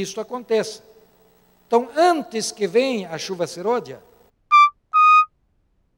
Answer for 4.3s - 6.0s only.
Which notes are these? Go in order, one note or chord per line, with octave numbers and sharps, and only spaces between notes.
D6
D#6